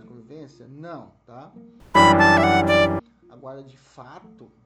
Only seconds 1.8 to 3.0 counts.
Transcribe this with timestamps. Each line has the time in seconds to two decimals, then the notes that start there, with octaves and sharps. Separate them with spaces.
1.95 F#2 E3 G3 D4 G4 B5
2.19 A5
2.37 E5
2.43 F#5
2.67 D5